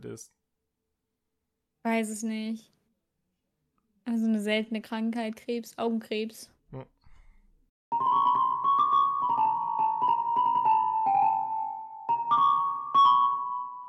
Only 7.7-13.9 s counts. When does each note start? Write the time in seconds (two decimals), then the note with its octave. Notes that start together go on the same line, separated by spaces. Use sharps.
7.92 A#5
8.00 C6
8.06 B5
8.12 C#6
8.16 C6
8.26 B5
8.35 C6
8.64 C#6
8.79 D6
8.92 C#6
9.22 B5
9.29 A#5
9.38 A5
9.45 A#5
9.79 A5
10.02 B5
10.08 A#5
10.36 B5
10.46 A#5
10.55 B5
10.65 A5
11.06 G5
11.15 G#5
11.22 A5
12.09 A#5
12.31 D6
12.37 C#6
12.95 C#6
13.05 B5